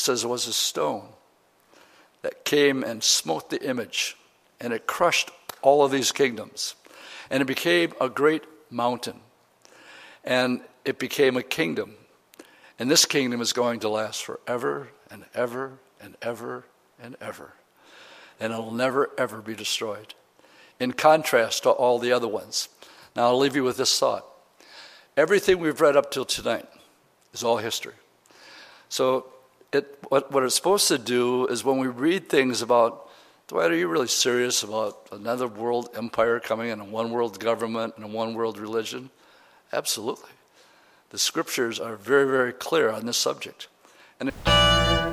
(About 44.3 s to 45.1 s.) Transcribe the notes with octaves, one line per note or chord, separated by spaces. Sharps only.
A#1 E3 D5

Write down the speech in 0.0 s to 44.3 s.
says it was a stone that came and smote the image, and it crushed all of these kingdoms. And it became a great mountain. And it became a kingdom. And this kingdom is going to last forever and ever and ever and ever. And it'll never, ever be destroyed. In contrast to all the other ones. Now, I'll leave you with this thought. Everything we've read up till tonight is all history. So, it, what, what it's supposed to do is when we read things about, Dwight, are you really serious about another world empire coming and a one world government and a one world religion? Absolutely. The scriptures are very, very clear on this subject and